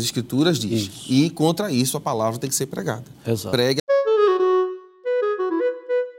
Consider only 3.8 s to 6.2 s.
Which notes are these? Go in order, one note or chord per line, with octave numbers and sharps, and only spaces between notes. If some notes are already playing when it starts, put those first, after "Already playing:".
C#5
A4
G#4
F#4
F#4
B4
G#4
F#4
E4
B4
B4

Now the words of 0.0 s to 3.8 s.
as Escrituras diz. Isso. E contra isso a palavra tem que ser pregada. Exato. Pregue